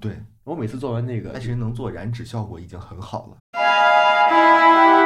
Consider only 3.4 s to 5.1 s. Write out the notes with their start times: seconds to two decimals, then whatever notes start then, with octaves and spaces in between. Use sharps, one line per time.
3.56 D#5 F5 G#5 B5
4.28 E4
4.74 G4 F#5 G5